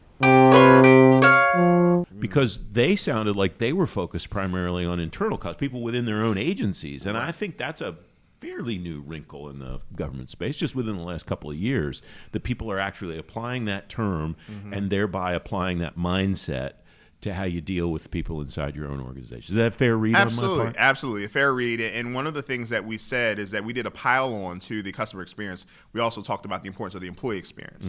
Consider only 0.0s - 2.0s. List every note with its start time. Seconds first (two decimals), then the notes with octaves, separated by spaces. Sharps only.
0.23 C3 G4
0.52 F4 B4 C#5
0.84 G4
1.22 C#5 F5
1.55 F3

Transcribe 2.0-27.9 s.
mm. because they sounded like they were focused primarily on internal costs, people within their own agencies. And I think that's a fairly new wrinkle in the government space, just within the last couple of years, that people are actually applying that term mm-hmm. and thereby applying that mindset to how you deal with people inside your own organization. Is that a fair read absolutely, on my part? Absolutely, a fair read. And one of the things that we said is that we did a pile on to the customer experience. We also talked about the importance of the employee experience.